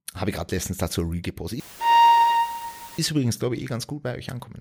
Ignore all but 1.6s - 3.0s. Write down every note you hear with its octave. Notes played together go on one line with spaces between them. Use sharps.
A#5